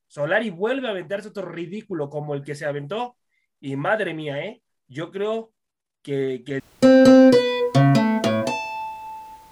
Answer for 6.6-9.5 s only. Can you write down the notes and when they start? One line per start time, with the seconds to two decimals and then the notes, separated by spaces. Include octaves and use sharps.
6.82 C4
7.05 C4
7.32 B4
7.75 C#3
7.95 A3
8.24 A2
8.47 A5